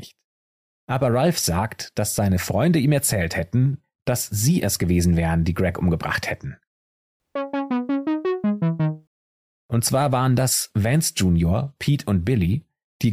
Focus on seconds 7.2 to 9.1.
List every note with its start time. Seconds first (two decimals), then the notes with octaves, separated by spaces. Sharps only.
7.35 C#4
7.53 C#4
7.71 B3
7.89 C#4
8.07 D#4
8.25 F#4
8.44 G#3
8.62 E3
8.79 D#3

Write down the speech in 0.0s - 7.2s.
nicht. Aber Ralph sagt, dass seine Freunde ihm erzählt hätten, dass sie es gewesen wären, die Greg umgebracht hätten.